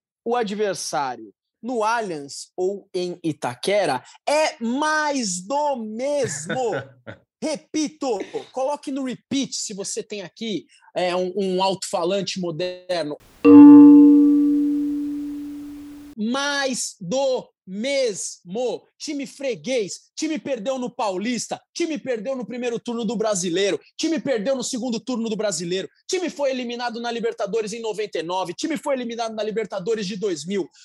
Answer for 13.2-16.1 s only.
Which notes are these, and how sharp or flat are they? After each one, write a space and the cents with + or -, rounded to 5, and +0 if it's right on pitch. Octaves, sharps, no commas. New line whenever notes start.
D4 -20 A#4 +10